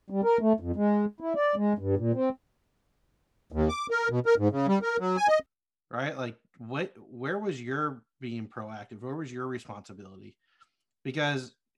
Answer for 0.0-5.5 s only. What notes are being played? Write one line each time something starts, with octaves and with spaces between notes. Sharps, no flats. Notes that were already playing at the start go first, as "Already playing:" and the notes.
G3
A#4
A3
F2
G#3
E4
D5
G#3
G2
A#2
C4
D#2
D6
A#4
B2
A#4
G#2
C#3
G3
A#4
F#3
G#5
D#5